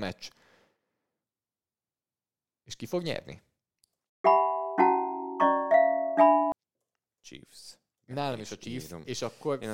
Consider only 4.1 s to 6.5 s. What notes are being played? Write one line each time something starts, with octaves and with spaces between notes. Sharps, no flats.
G4 E5 F#5 G#5 B5
C#4 E4 F#4 F#5 A5 A#5
C#4 D5 D#5 A#5 C#6
E5 F5
D4 E5 G#5 B5